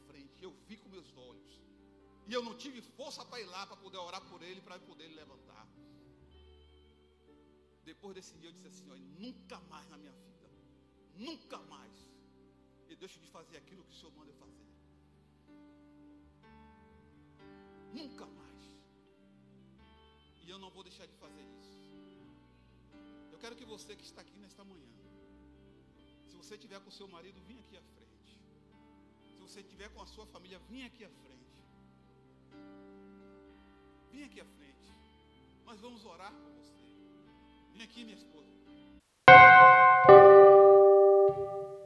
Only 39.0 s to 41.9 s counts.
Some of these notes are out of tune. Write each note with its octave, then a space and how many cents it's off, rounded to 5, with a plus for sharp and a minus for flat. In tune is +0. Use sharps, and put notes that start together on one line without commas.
C5 +0 F#5 +0 C6 +10
G4 +0 D5 +30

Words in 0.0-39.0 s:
frente. Eu vi com meus olhos. E eu não tive força para ir lá para poder orar por ele, para poder ele levantar. Depois desse dia eu disse assim: olha, nunca mais na minha vida, nunca mais eu deixo de fazer aquilo que o Senhor manda eu fazer. Nunca mais. E eu não vou deixar de fazer isso. Eu quero que você que está aqui nesta manhã, se você tiver com seu marido, vim aqui à frente. Se você tiver com a sua família, vim aqui à frente. Vem aqui à frente. Nós vamos orar por você. Vem aqui, minha esposa.